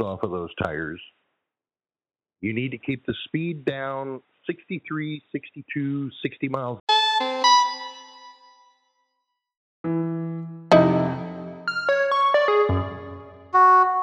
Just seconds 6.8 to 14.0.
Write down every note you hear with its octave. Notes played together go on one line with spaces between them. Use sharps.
A5
C4
B5
E3
F2 C3 D#4 E4
F6
C#5
C#6
D5
G#4
F#2
F#4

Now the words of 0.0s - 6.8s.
off of those tires. You need to keep the speed down 63, 62, 60 miles